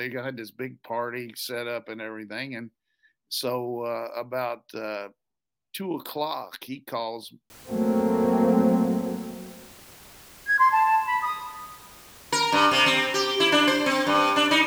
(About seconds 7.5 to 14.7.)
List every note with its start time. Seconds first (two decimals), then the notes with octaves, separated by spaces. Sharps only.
7.67 F#3 A3 A#3 C4
10.46 G#6
10.59 C6
10.72 A5
11.07 B5
11.23 D#6
12.32 A#4
12.52 G2
12.71 C3
12.86 C4
13.14 G4
13.40 E4
13.52 D4
13.68 C5
13.86 C4
14.07 G2
14.36 D4
14.51 D#4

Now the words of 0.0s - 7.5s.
They had this big party set up and everything. And so uh, about uh, two o'clock, he calls